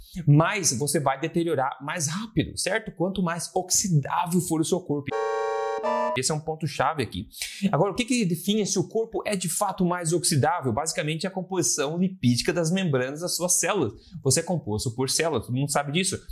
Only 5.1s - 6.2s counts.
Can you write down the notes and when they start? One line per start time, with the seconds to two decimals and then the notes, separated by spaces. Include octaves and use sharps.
5.11 A4 A#4 C#5 G5
5.84 A#3 D5 D#5 A5 B5